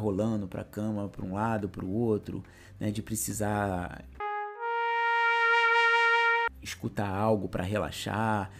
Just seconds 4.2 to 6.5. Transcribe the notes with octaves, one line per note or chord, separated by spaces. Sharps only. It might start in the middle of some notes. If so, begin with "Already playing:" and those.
Already playing: G#4
A#4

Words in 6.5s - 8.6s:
escutar algo para relaxar,